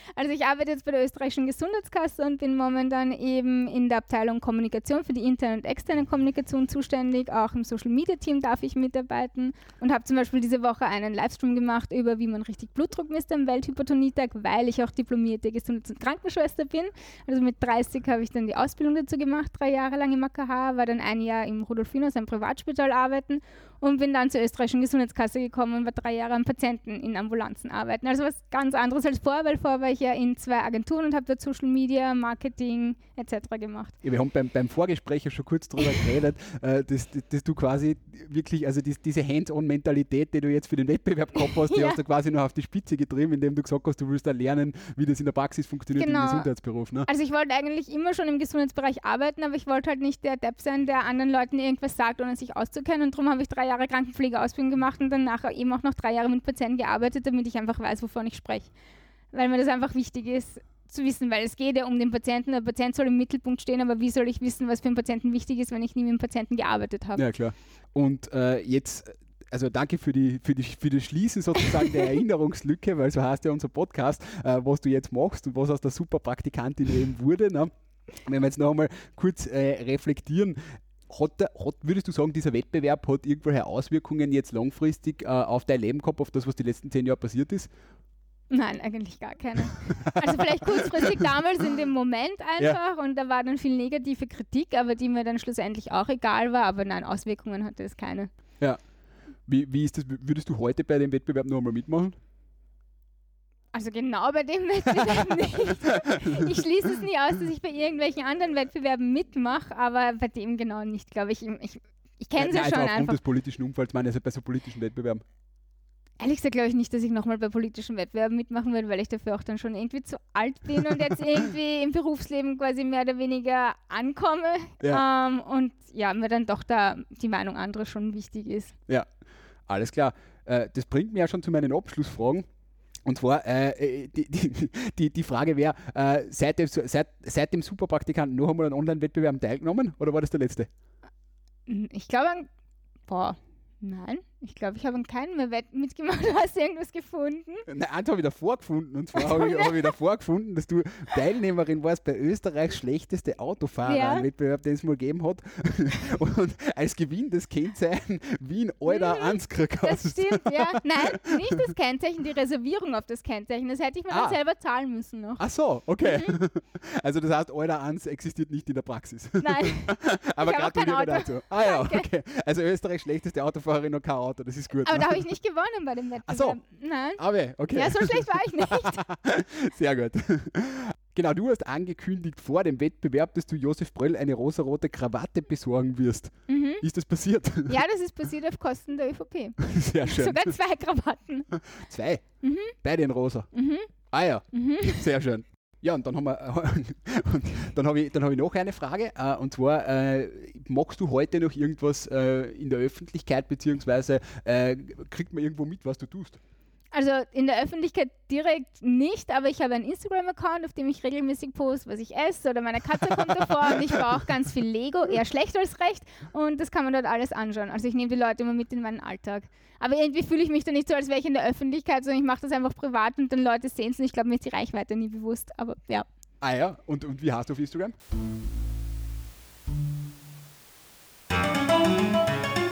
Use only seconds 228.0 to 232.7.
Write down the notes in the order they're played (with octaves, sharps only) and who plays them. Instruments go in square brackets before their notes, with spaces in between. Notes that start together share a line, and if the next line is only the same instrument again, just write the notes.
[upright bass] A2
A1
D3
[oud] F2
D4
C#4
E4
F#3
G#3
E4
C#3
C#5
F4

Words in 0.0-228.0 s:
Also ich arbeite jetzt bei der österreichischen Gesundheitskasse und bin momentan eben in der Abteilung Kommunikation für die interne und externe Kommunikation zuständig. Auch im Social Media Team darf ich mitarbeiten und habe zum Beispiel diese Woche einen Livestream gemacht über, wie man richtig Blutdruck misst am Welthypertonietag, weil ich auch diplomierte Gesundheits- und Krankenschwester bin. Also mit 30 habe ich dann die Ausbildung dazu gemacht, drei Jahre lang im AKH, war dann ein Jahr im Rudolfinus, einem Privatspital arbeiten und bin dann zur österreichischen Gesundheitskasse gekommen und war drei Jahre am Patienten in Ambulanzen arbeiten. Also was ganz anderes als vorher, weil vorher war ich ja in zwei Agenturen und habe dort Social Media, Marketing etc. gemacht. Ja, wir haben beim, beim Vorgespräch ja schon kurz darüber geredet, äh, dass, dass, du quasi wirklich, also dies, diese Hands-on-Mentalität, die du jetzt für den Wettbewerb gehabt hast, die Ja. hast du quasi noch auf die Spitze getrieben, indem du gesagt hast, du willst da lernen, wie das in der Praxis funktioniert Genau. im Gesundheitsberuf. Ne? Also ich wollte eigentlich immer schon im Gesundheitsbereich arbeiten, aber ich wollte halt nicht der Depp sein, der anderen Leuten irgendwas sagt, ohne sich auszukennen. Und darum habe ich drei Jahre Krankenpflegeausbildung gemacht und dann nachher eben auch noch drei Jahre mit Patienten gearbeitet, damit ich einfach weiß, wovon ich spreche. Weil mir das einfach wichtig ist zu wissen, weil es geht ja um den Patienten. Der Patient soll im Mittelpunkt stehen, aber wie soll ich wissen, was für den Patienten wichtig ist, wenn ich nie mit dem Patienten gearbeitet habe? Ja, klar. Und äh, jetzt, also danke für, die, für, die, für das Schließen sozusagen der Erinnerungslücke, weil so heißt ja unser Podcast, äh, was du jetzt machst und was aus der Superpraktikantin eben wurde. Ne? Wenn wir jetzt noch einmal kurz äh, reflektieren, hat, der, hat, würdest du sagen, dieser Wettbewerb hat irgendwelche Auswirkungen jetzt langfristig äh, auf dein Leben gehabt, auf das, was die letzten zehn Jahre passiert ist? Nein, eigentlich gar keine. Also vielleicht kurzfristig damals in dem Moment einfach und da war dann viel negative Kritik, aber die mir dann schlussendlich auch egal war, aber nein, Auswirkungen hatte es keine. Ja. Wie, wie ist das, würdest du heute bei dem Wettbewerb noch einmal mitmachen? Also genau bei dem Wettbewerb nicht. Ich schließe es nie aus, dass ich bei irgendwelchen anderen Wettbewerben mitmache, aber bei dem genau nicht, glaube ich. Ich, ich kenne es ja, Nein, also schon aufgrund einfach. des politischen Umfelds, meine ich, also bei so politischen Wettbewerben. Ehrlich gesagt glaube ich nicht, dass ich nochmal bei politischen Wettbewerben mitmachen würde, weil ich dafür auch dann schon irgendwie zu alt bin und jetzt irgendwie im Berufsleben quasi mehr oder weniger ankomme. Ja. Ähm, und ja, mir dann doch da die Meinung anderer schon wichtig ist. Ja, alles klar. Äh, das bringt mir ja schon zu meinen Abschlussfragen. Und zwar, äh, die, die, die, die Frage wäre, äh, seit, dem, seit, seit dem Superpraktikanten noch einmal an Online-Wettbewerben teilgenommen oder war das der letzte? Ich glaube, Boah, nein. Ich glaube, ich habe an keinen mehr Wett mitgemacht. Hast du irgendwas gefunden? Nein, eins habe ich davor gefunden. Und zwar habe ich, hab ich davor gefunden, dass du Teilnehmerin warst bei Österreichs schlechteste Autofahrer-Wettbewerb, Ja. den es mal gegeben hat. Und als Gewinn das Kennzeichen Wien Alter Mhm, Anskrug Das stimmt, ja. Nein, nicht das Kennzeichen, die Reservierung auf das Kennzeichen. Das hätte ich mir Ah. dann selber zahlen müssen noch. Ach so, okay. Mhm. Also das heißt, Alter Ans existiert nicht in der Praxis. Nein, Aber gratuliere dazu. Ah ja, okay. Also Österreichs schlechteste Autofahrerin und kein Auto, das ist gut. aber ne? da habe ich nicht gewonnen bei dem Wettbewerb. Ach so. Nein. Aber, okay. Ja, so schlecht war ich nicht. Sehr gut. Genau, du hast angekündigt vor dem Wettbewerb, dass du Josef Bröll eine rosarote Krawatte besorgen wirst. Mhm. Ist das passiert? Ja, das ist passiert auf Kosten der ÖVP. Sehr schön. Sogar zwei Krawatten. Zwei. Beide in rosa. Mhm. Ah ja, sehr schön. Ja, und dann haben wir, und dann habe ich, hab ich noch eine Frage. Äh, und zwar, äh, magst du heute noch irgendwas äh, in der Öffentlichkeit, beziehungsweise äh, kriegt man irgendwo mit, was du tust? Also in der Öffentlichkeit direkt nicht, aber ich habe einen Instagram-Account, auf dem ich regelmäßig poste, was ich esse oder meine Katze kommt davor und ich baue auch ganz viel Lego, eher schlecht als recht und das kann man dort alles anschauen. Also ich nehme die Leute immer mit in meinen Alltag. Aber irgendwie fühle ich mich da nicht so, als wäre ich in der Öffentlichkeit, sondern ich mache das einfach privat und dann Leute sehen es und ich glaube, mir ist die Reichweite nie bewusst. Aber ja. Ah ja, und, und wie hast du auf Instagram?